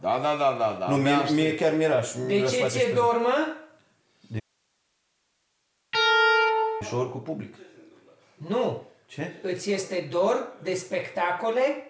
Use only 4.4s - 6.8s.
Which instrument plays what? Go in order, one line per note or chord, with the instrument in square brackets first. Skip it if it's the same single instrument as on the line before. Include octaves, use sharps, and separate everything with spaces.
[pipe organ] A4 [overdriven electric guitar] A#4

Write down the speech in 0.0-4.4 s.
da, da, da, da, da. nu, mie, Mi-aș- mie chiar mi-era și De mi-era să ce faceți ți-e pe- dor, mă? De